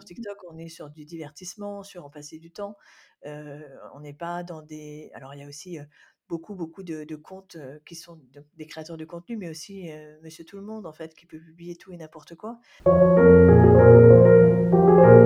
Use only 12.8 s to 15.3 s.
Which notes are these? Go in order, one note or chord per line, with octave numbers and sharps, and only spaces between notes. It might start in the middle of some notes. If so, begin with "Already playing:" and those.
F3 C#5
F2 A#4
A#2 G#4
G#4
C5
A#2 A#4
A#4
F3 C5
A#4
F3
F3 G4
G#4
C5
A#2 A#4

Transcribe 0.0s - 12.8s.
TikTok on est sur du divertissement sur en passer du temps on n'est pas dans des alors il y a aussi beaucoup, beaucoup de, comptes qui sont des créateurs de contenu, mais aussi Monsieur Tout le Monde, en fait, qui peut publier tout et n'importe quoi.